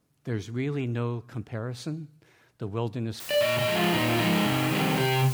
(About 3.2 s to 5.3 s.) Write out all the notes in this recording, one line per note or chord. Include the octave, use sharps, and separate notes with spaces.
D5
A#2 D#5
D#5
F3 G#3
F4
A#2 D#4
F4
F3 G#3 D#4
C3
D#3 G3 C4
C3 G4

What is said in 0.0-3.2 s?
There's really no comparison. The wilderness